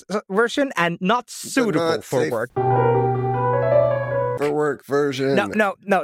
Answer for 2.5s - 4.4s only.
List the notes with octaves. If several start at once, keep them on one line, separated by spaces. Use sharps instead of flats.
B2 G4
B4
A#4
G4
G4
B4
C#5
E5
D5
C#5
C#5
B4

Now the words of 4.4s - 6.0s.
for work version. No, no, no.